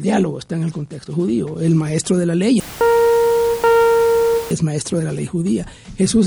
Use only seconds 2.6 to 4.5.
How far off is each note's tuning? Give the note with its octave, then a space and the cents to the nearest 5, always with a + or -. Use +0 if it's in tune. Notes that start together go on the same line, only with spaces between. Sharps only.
A#4 +0
A#4 -15